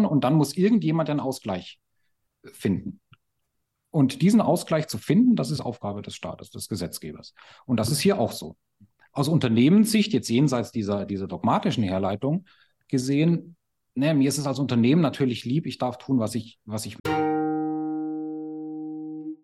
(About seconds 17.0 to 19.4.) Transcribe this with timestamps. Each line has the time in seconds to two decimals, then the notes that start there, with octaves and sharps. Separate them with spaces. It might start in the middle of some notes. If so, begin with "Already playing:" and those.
17.05 D#3 A#4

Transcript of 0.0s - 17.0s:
Und dann muss irgendjemand einen Ausgleich finden. Und diesen Ausgleich zu finden, das ist Aufgabe des Staates, des Gesetzgebers. Und das ist hier auch so. Aus Unternehmenssicht, jetzt jenseits dieser, dieser dogmatischen Herleitung gesehen, ne, mir ist es als Unternehmen natürlich lieb, ich darf tun, was ich, was ich